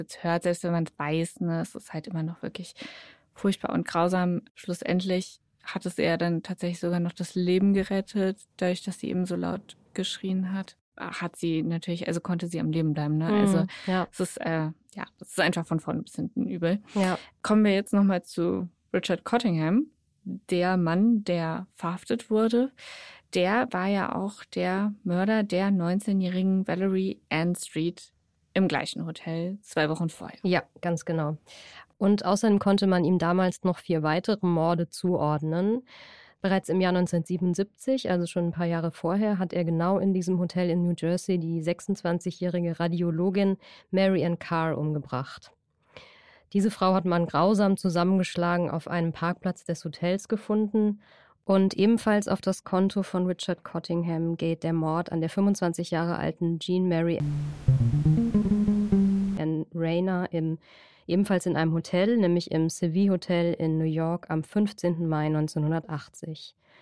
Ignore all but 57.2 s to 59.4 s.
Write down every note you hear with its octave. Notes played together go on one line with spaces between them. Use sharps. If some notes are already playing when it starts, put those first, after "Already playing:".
Already playing: D3
C3
A#2
D3
D#3
A#3
G#3
G3
G#3
G#3
G3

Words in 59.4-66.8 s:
Ann Rayner im, ebenfalls in einem Hotel, nämlich im Seville Hotel in New York am 15. Mai 1980.